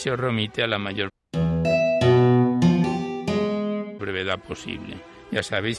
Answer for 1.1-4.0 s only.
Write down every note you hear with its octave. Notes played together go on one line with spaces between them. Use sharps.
E2
E5
B2
F3
G4
G#3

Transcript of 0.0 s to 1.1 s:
se os remite a la mayor